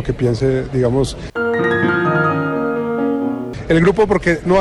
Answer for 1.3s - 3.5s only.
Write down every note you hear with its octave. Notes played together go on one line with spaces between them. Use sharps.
A#3 F6
A#6
F3
A#6
G#6
F3
F6
D#3 D#6
F6
D#6
C#4
A#3
A#3
C#4
B2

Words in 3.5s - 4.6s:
el grupo, porque no